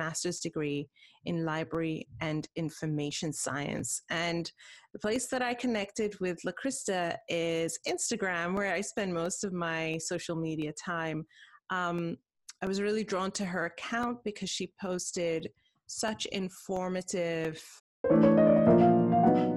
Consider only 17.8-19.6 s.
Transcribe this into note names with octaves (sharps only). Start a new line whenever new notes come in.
C5
E3 A3 D4 C#5
C#5
D#5
D5
D#5
A#2 F3 A#3 E5
F5
F5
F#3 B3 D#4 F#5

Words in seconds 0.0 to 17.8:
master's degree in Library and Information Science. And the place that I connected with LaCrista is Instagram, where I spend most of my social media time. Um, I was really drawn to her account because she posted such informative,